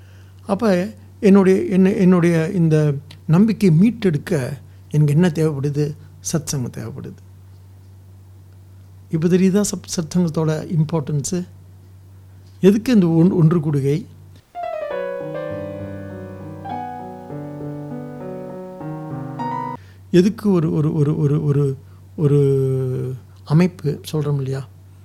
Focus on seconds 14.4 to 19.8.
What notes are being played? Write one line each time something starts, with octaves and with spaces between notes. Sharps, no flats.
F5
E5
D#5
D5
F#3 B4 C#5
D#3
C5 D5
G2
G2
F#3
D#3
G5
B3 F#5 G#5
F#3
D3
D3
B3
F#3
F#3
D#3
C3
B3 A#5
B5